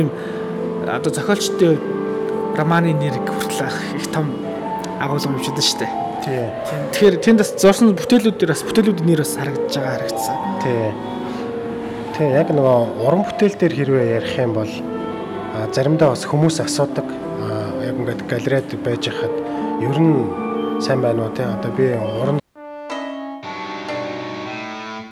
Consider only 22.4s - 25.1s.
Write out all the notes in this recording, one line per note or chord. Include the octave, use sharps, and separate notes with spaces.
D4
C#4 E4 D#5
G2 F#3 D4 D#4
F2 B2 D4
A2